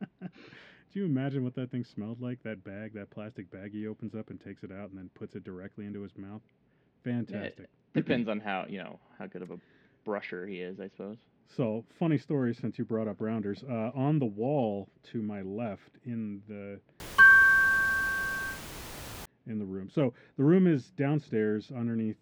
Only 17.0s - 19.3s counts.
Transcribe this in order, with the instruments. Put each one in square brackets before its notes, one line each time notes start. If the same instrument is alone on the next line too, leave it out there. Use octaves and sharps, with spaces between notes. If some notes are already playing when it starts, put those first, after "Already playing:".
[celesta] C#6 G6